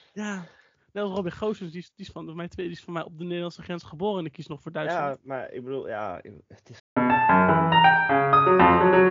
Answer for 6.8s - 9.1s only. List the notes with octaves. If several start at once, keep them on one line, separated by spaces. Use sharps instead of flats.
B2
A5
F#2
E3
A#5
G5
C#3
D#6
F#3
F2
F#3
F#3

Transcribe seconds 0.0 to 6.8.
ja. Net als Robin Goossens, die, is- die, is van, mij die is van mij op de Nederlandse grens geboren en die kiest nog voor Duitsland. Ja, maar ik bedoel, ja, het is